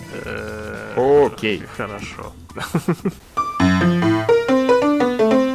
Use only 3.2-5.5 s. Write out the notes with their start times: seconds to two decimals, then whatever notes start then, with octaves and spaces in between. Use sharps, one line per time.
3.37 D6
3.60 F#2
3.81 F3
4.02 A2
4.29 A#4
4.48 C4
4.69 B4
4.82 D4
5.00 B3
5.19 A3
5.31 C4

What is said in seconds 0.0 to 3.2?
Окей. Хорошо.